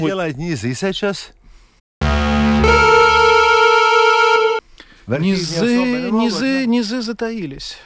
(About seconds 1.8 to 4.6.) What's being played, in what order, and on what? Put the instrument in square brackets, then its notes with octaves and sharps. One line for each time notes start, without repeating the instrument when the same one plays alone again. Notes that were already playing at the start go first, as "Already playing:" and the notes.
[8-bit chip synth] D2
A4 A#4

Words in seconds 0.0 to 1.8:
делает низы сейчас?